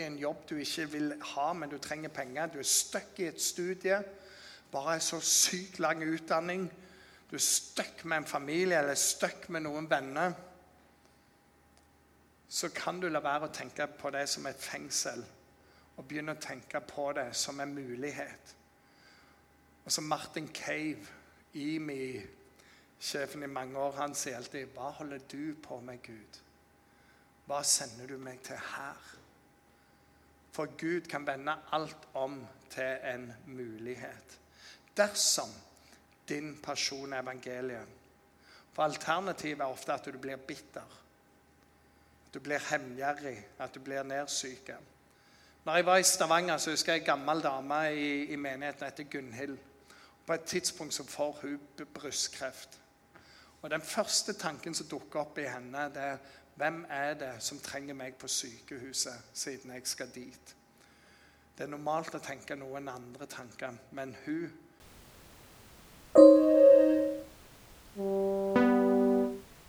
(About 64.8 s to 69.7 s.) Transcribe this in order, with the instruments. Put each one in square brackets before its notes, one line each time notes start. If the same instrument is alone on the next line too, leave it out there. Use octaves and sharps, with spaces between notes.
[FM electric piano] D#4 C5 C#5 D#5
[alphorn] G3
[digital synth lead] B3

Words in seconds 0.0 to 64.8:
i en jobb du ikke vil ha, men du trenger penger, du er stuck i et studie bare en så sykt lang utdanning, du er stuck med en familie eller stuck med noen venner, så kan du la være å tenke på det som et fengsel og begynne å tenke på det som en mulighet. Og så Martin Cave, IMI-sjefen i mange år, han sier alltid Hva holder du på med, Gud? Hva sender du meg til her? For Gud kan vende alt om til en mulighet. Dersom din pasjon er evangeliet. For alternativet er ofte at du blir bitter. Du blir hevngjerrig, at du blir nedsyk. Når jeg var i Stavanger, så husker jeg en gammel dame i, i menigheten heter Gunhild. På et tidspunkt så får hun brystkreft. Og Den første tanken som dukker opp i henne, det er hvem er det som trenger meg på sykehuset, siden jeg skal dit? Det er normalt å tenke noen andre tanker, men hun